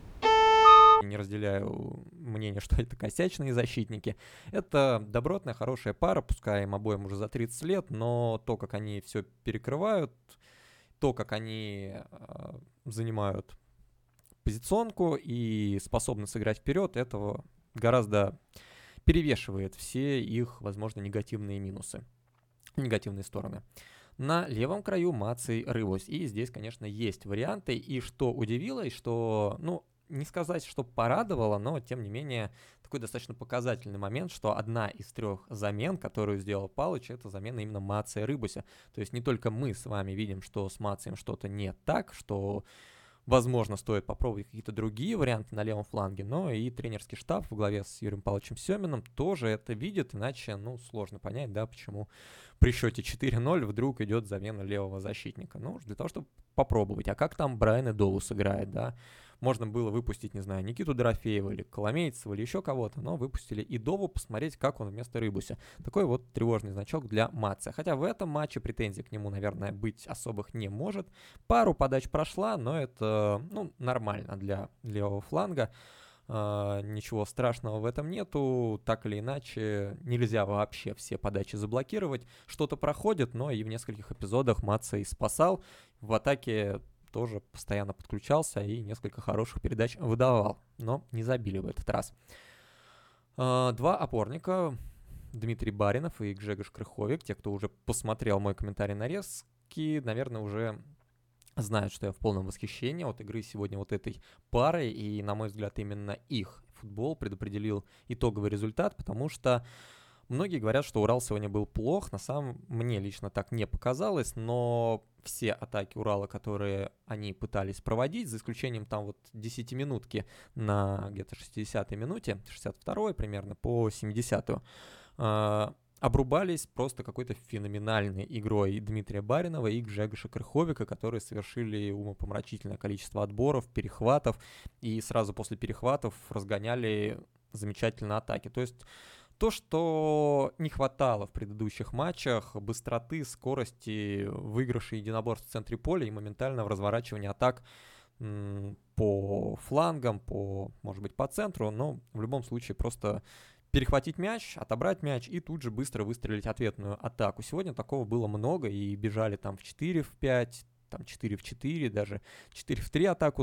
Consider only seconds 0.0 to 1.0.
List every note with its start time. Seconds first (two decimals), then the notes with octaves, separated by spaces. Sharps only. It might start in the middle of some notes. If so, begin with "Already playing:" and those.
0.22 A4
0.65 D#6